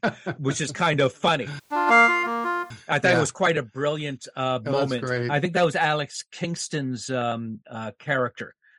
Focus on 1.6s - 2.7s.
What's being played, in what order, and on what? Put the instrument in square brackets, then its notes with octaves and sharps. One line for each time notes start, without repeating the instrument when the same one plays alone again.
[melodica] D4 F4
A#3 F5
F4
A#3
F4